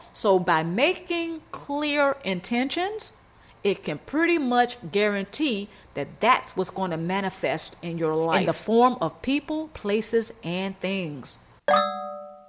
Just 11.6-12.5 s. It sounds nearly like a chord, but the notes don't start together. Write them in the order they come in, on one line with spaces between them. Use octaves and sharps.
D5 F#5 D#6 E6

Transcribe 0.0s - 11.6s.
So, by making clear intentions, it can pretty much guarantee that that's what's going to manifest in your life in the form of people, places, and things.